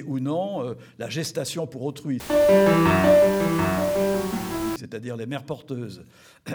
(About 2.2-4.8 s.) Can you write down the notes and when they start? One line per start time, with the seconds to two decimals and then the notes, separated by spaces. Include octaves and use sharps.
2.30 D4
2.49 G3
2.66 E3
2.85 F#2
3.04 D4
3.22 G3
3.40 E3
3.59 F#2
3.77 D4
3.95 G3
4.14 F#3
4.32 A2
4.51 E4